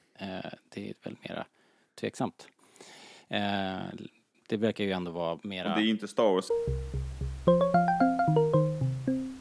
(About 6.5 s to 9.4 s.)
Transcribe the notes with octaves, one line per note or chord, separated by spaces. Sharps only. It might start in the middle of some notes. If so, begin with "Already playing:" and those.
Already playing: A#4
C2
C2
C2
F3 C5
C#5
F3 F5
G5
C4 F5
F5
D#3
A#4
D#3 C5
C3
C4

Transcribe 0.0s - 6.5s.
eh, det är väl mera tveksamt. Eh, Det verkar ju ändå vara mera... Det är ju inte Star Wars